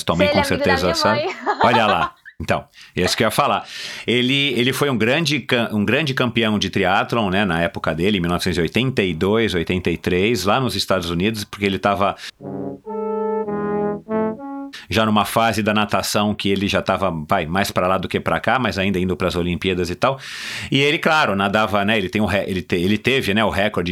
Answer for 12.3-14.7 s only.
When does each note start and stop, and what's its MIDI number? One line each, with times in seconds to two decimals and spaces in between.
12.42 12.72 37
12.42 12.72 43
12.42 12.72 49
12.86 13.41 56
12.86 13.41 69
13.45 13.95 40
13.45 13.95 43
13.45 13.95 56
14.09 14.31 41
14.09 14.31 45
14.09 14.31 57
14.38 14.65 61